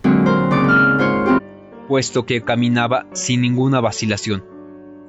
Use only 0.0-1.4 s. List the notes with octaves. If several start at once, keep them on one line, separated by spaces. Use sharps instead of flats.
A#2 D3 F#3 G#3 C4
A#4 C5
D#2 C#3 D5 D6
G#2 F6
G#2 F4 C5 C#5
E3 C4 F4 G4